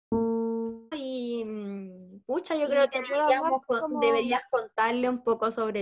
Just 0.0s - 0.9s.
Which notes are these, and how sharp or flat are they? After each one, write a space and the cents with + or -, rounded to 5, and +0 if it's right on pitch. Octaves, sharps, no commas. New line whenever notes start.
A#3 -40